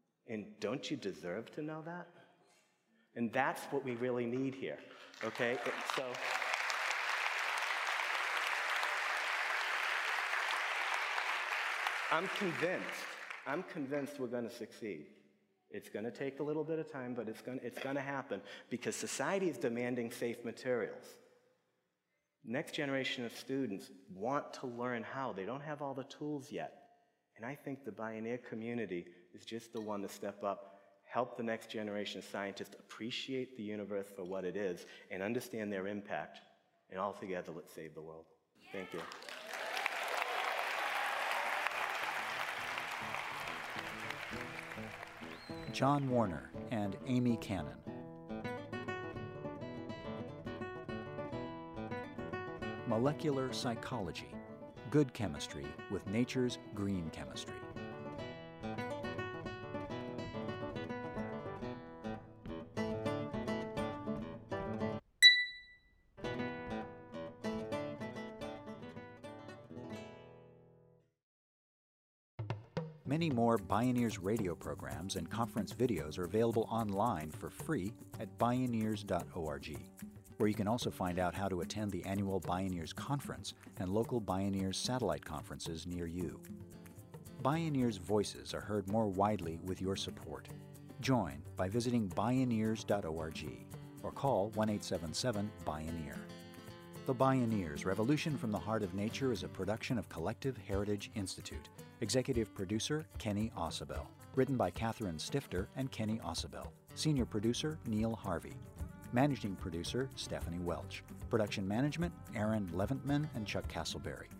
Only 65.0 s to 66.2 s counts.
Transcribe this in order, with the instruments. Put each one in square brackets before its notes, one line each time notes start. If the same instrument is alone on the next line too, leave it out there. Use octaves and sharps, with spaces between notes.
[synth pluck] B6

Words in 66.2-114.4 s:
More Bioneers radio programs and conference videos are available online for free at bioneers.org, where you can also find out how to attend the annual Bioneers Conference and local Bioneers satellite conferences near you. Bioneers' voices are heard more widely with your support. Join by visiting bioneers.org or call 1 877 Bioneer. The Bioneers Revolution from the Heart of Nature is a production of Collective Heritage Institute. Executive producer Kenny Ausubel. Written by Catherine Stifter and Kenny Ausubel. Senior producer Neil Harvey. Managing producer Stephanie Welch. Production management Aaron Leventman and Chuck Castleberry.